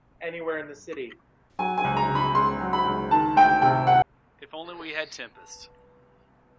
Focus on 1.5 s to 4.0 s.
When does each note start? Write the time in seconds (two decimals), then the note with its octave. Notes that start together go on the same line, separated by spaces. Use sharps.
1.59 F#3 G#5
1.78 G#5
1.84 C#2
1.97 A#5
2.09 C#3
2.15 B5
2.35 C#2 C6
2.61 F#3
2.73 B5
2.86 C#2
3.11 D#3 A5
3.36 D2 G5
3.62 C3 G5
3.87 F#5